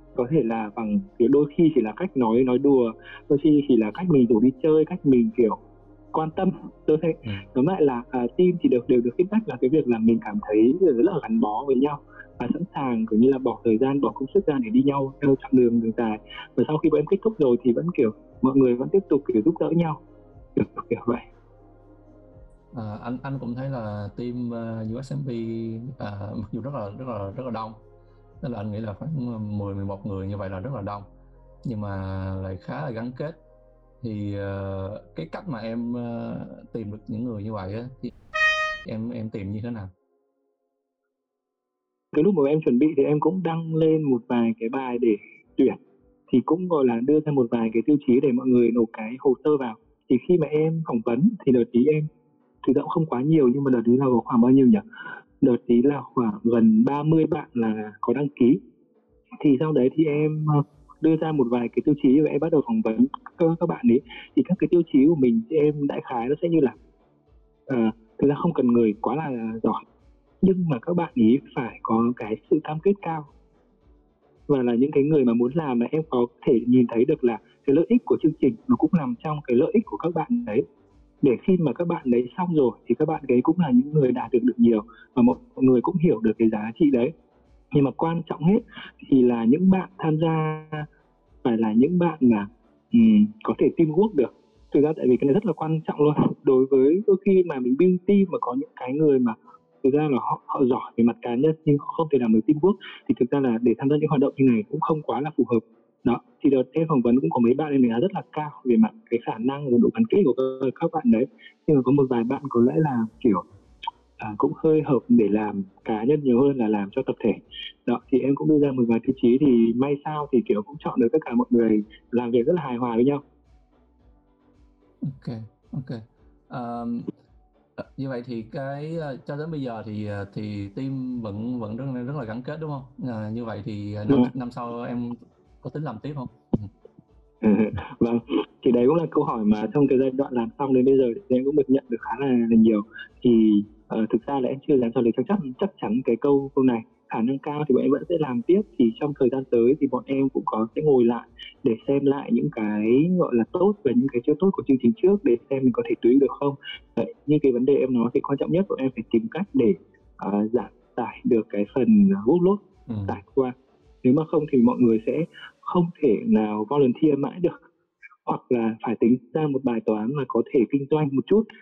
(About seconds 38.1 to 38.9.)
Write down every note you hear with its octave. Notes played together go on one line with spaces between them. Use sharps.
D#5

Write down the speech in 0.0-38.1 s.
có thể là bằng kiểu đôi khi chỉ là cách nói nói đùa đôi khi chỉ là cách mình rủ đi chơi cách mình kiểu quan tâm tôi thấy ừ. tóm lại là uh, team thì được đều được feedback là cái việc là mình cảm thấy rất là gắn bó với nhau và sẵn sàng kiểu như là bỏ thời gian bỏ công sức ra để đi nhau theo chặng đường đường dài. Và sau khi bọn em kết thúc rồi thì vẫn kiểu mọi người vẫn tiếp tục kiểu giúp đỡ nhau. Kiểu, kiểu vậy à, anh anh cũng thấy là team ờ, uh, USMP à, mặc dù rất là rất là rất là đông tức là anh nghĩ là khoảng ờ, 10 11 người như vậy là rất là đông. Nhưng mà lại khá là gắn kết. Thì uh, cái cách mà em uh, tìm được những người như vậy á, thì